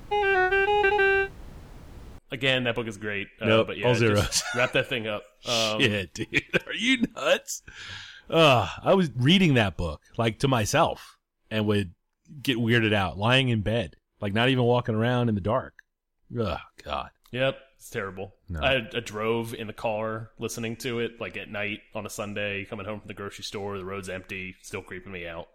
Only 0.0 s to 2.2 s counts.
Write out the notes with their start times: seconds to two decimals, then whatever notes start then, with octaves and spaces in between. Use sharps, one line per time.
0.11 G#4
0.23 G4
0.35 F#4
0.51 G4
0.67 G#4
0.83 G4
0.91 G#4
0.98 G4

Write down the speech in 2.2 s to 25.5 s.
Again, that book is great. Uh, Nope, but yeah, all just zeros. wrap that thing up. Um, Shit, dude, are you nuts? Uh, I was reading that book like to myself and would get weirded out, lying in bed, like not even walking around in the dark. Oh God. Yep, it's terrible. No. I, I drove in the car listening to it like at night on a Sunday, coming home from the grocery store. The road's empty, still creeping me out.